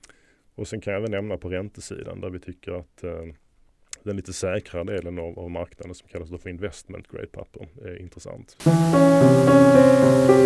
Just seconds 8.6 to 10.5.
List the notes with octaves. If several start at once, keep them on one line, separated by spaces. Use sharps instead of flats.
E3
C#4
C3
C#4
C4
C3
G4